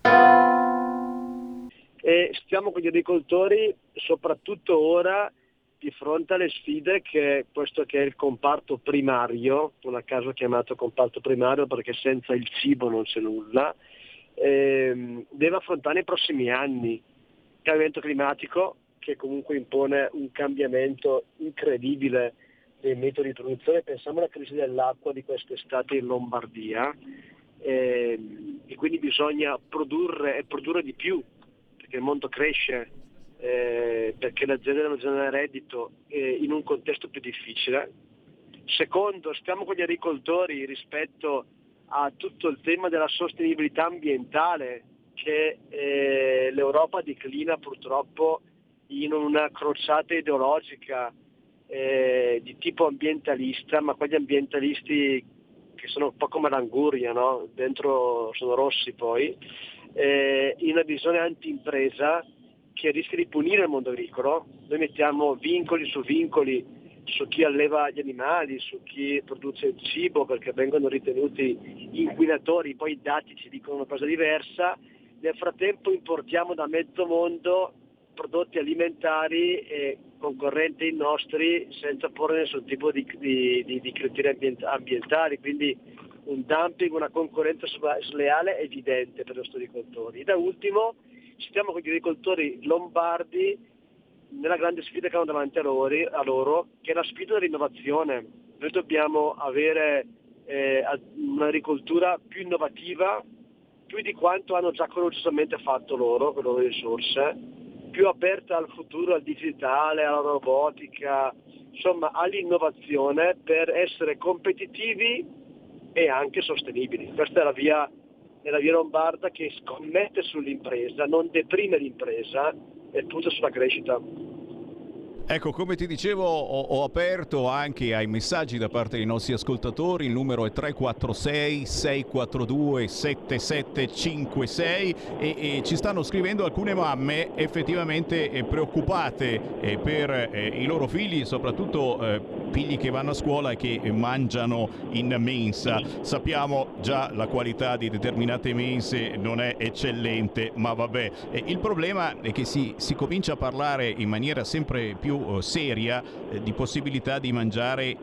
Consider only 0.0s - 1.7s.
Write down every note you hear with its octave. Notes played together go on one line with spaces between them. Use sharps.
B3 C4 F4 B4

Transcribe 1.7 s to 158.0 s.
e stiamo con gli agricoltori soprattutto ora di fronte alle sfide che questo che è il comparto primario, non a caso chiamato comparto primario perché senza il cibo non c'è nulla, ehm, deve affrontare nei prossimi anni. Il cambiamento climatico che comunque impone un cambiamento incredibile dei metodi di produzione, pensiamo alla crisi dell'acqua di quest'estate in Lombardia ehm, e quindi bisogna produrre e produrre di più perché il mondo cresce, eh, perché le aziende devono generare reddito eh, in un contesto più difficile. Secondo, stiamo con gli agricoltori rispetto a tutto il tema della sostenibilità ambientale che eh, l'Europa declina purtroppo in una crociata ideologica eh, di tipo ambientalista, ma quegli ambientalisti che sono un po' come l'anguria, no? dentro sono rossi poi, eh, in una visione anti-impresa che rischia di punire il mondo agricolo. Noi mettiamo vincoli su vincoli su chi alleva gli animali, su chi produce il cibo perché vengono ritenuti inquinatori, poi i dati ci dicono una cosa diversa. Nel frattempo importiamo da mezzo mondo prodotti alimentari e concorrenti ai nostri senza porre nessun tipo di, di, di, di criteri ambientali, quindi un dumping, una concorrenza sleale evidente per i nostri agricoltori. Da ultimo stiamo con gli agricoltori lombardi nella grande sfida che hanno davanti a loro, a loro che è la sfida dell'innovazione. Noi dobbiamo avere eh, un'agricoltura più innovativa, più di quanto hanno già coraggiosamente fatto loro con le loro risorse, più aperta al futuro, al digitale, alla robotica, insomma all'innovazione per essere competitivi e anche sostenibili. Questa è la via nella via lombarda che scommette sull'impresa, non deprime l'impresa e punta sulla crescita. Ecco, come ti dicevo, ho, ho, aperto anche ai messaggi da parte dei nostri ascoltatori. Il numero è 346 642 7756 e, e ci stanno scrivendo alcune mamme effettivamente eh, preoccupate eh, per eh, i loro figli, soprattutto figli che vanno a scuola e che mangiano in mensa. Sappiamo già la qualità di determinate mense non è eccellente, ma vabbè. il problema è che si, si comincia a parlare in maniera sempre più eh, seria eh, di possibilità di mangiare